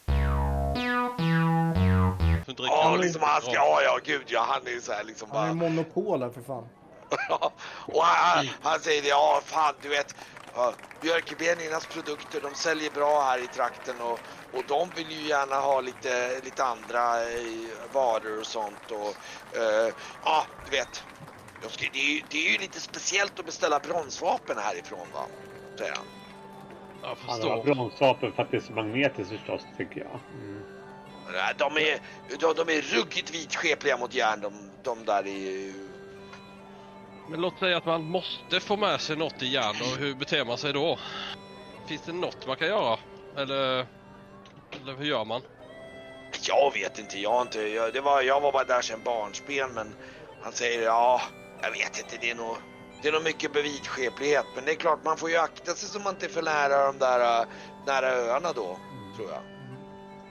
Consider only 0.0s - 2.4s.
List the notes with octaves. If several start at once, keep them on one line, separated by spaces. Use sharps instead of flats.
C#2
B3
E3
F#2
E2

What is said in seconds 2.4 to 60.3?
dricker. ja, liksom han ska, ja, ja, gud ja, han är ju så här liksom Han är bara... monopol här för fan. Ja, och han, han säger det, ja fan du vet. Ja, Björkebeningarnas produkter de säljer bra här i trakten och, och de vill ju gärna ha lite, lite andra eh, varor och sånt. Och, eh, ja, du vet. Ska, det, är, ju- det är ju lite speciellt att beställa bronsvapen härifrån va? Säger han. Jag Han förstår. bronsvapen för att det är så magnetiskt förstås, tycker jag. Mm. Nej, De är, de, de är ruggigt vidskepliga mot järn de, de där i... Men låt säga att man måste få med sig något i järn och hur beter man sig då? Finns det något man kan göra? Eller, eller hur gör man? Jag vet inte, jag inte, jag, det var, jag var bara där sedan barnsben men han säger ja, jag vet inte, det är nog, det är nog mycket bevidskeplighet men det är klart man får ju akta sig så man inte är för nära de där äh, nära öarna då, tror jag.